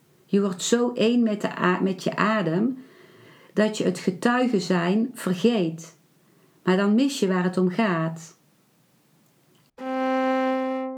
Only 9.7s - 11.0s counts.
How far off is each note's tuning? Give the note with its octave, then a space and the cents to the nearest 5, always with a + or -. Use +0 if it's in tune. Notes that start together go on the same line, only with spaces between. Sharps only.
C4 +0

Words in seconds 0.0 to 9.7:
Je wordt zo één met, de, met je adem dat je het getuigen zijn vergeet. Maar dan mis je waar het om gaat.